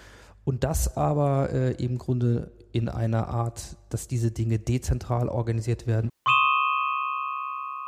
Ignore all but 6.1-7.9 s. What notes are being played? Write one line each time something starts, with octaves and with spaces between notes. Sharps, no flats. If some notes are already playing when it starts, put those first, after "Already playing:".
C6 C#6 D#6 D#7 E7 G7